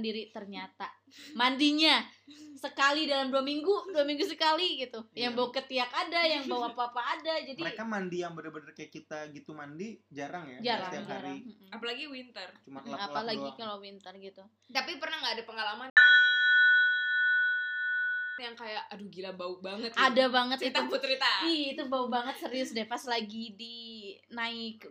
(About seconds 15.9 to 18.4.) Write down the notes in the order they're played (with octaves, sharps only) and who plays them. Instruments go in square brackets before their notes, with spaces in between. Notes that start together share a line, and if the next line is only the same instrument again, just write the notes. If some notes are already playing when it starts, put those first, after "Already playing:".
[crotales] F#6 A6